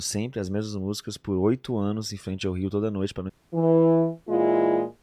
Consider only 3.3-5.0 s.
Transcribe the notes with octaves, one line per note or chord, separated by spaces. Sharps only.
E3
A#2 E3 G#3 E4 F4